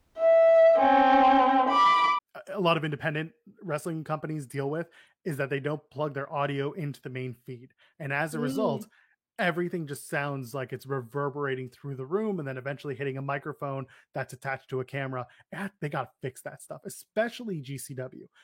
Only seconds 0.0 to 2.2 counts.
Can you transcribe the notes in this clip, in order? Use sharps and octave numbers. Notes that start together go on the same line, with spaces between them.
E5
C4 C#4
B5 D6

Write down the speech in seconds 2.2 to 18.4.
a lot of independent wrestling companies deal with is that they don't plug their audio into the main feed, and as a result, everything just sounds like it's reverberating through the room, and then eventually hitting a microphone that's attached to a camera. Yeah, they got to fix that stuff, especially GCW.